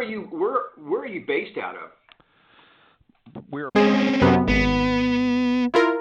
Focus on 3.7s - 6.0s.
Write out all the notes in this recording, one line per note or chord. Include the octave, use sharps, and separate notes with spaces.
G#3 C4 C#4 G#4
F#2 C3 B3
G#1 B3
E4 F4 A#4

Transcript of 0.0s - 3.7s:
you? Where Where are you based out of? We are